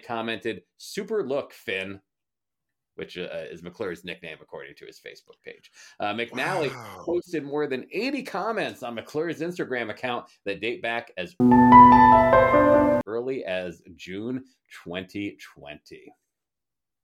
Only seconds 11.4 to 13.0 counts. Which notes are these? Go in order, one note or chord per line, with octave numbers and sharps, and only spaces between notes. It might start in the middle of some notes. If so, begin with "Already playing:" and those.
Already playing: B2 B3
A5
B5
A5
E5
C5
D4
D4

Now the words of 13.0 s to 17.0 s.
early as June 2020.